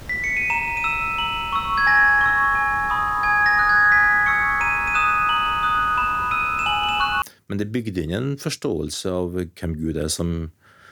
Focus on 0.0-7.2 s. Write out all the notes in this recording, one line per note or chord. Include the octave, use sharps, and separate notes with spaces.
B6
C#7
D#7
A#5 E7
D#7
E6 E7
A#5 F#7
C#6 E6
G#6
G#5 A#6
C#6 E6
G#5
B5 D#6
G#5 G#6
A#6
D#6 F#6
G#6
G#5 B6
C#6 E6 C#7
A#5 D#7
D#7
D#6 F#6 E7
A#5 F#7
D#6 F#6
B5 E7
E6 D#7
E7
G#5 F#7
F#7
E7
C#6 F#6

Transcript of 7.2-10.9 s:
men det bygde inn en forståelse av hvem Gud er, som,